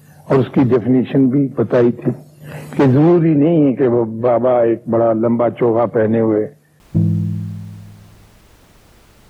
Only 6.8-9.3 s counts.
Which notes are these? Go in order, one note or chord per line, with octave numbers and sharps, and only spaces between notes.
G#2 E3